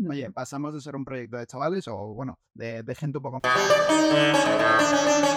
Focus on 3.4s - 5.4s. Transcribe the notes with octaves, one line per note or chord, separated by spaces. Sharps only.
B2
G3
D5
D#4
D3
C#4
G#2
A2
D4
C#4
D4
C#4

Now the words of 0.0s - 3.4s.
Oye, pasamos de ser un proyecto de chavales o, bueno, de, de gente un poco